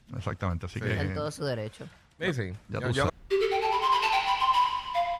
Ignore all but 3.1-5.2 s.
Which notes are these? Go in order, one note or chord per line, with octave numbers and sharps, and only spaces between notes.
G4
A4
G5
A5
B5
C6
B5
A5
G5
B5
C6
B5
F5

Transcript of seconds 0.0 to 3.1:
Es- exactamente, así Sí. que. En todo su derecho. Sí, sí. Ya Yo, tú yo sabes.